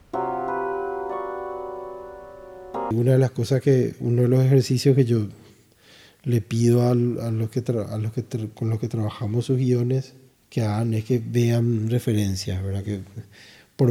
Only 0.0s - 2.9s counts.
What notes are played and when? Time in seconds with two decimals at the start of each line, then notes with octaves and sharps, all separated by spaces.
0.13 C3 F#3 F4 G4
0.48 B4
1.09 D5 F#5 C#6
2.74 G3 A#3 C4 G#4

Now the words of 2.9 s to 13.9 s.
una de las cosas que, uno de los ejercicios que yo le pido a, a los que, a los que con los que trabajamos sus guiones que hagan es que vean referencias, ¿verdad? Que por